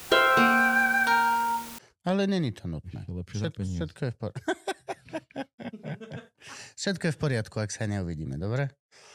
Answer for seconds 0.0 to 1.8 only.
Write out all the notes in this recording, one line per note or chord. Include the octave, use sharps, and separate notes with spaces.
C5 E5 F5 G5
A#3 F#5
A#4